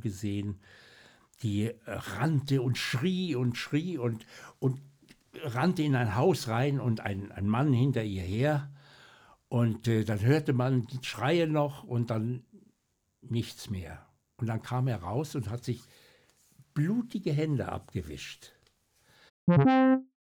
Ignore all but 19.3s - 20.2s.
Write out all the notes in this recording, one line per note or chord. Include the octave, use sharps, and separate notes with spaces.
F3
C#3
C4